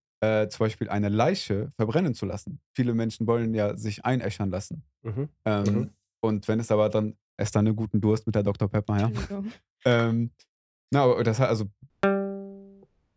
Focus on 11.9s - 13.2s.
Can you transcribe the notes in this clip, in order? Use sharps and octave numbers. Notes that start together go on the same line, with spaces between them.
G3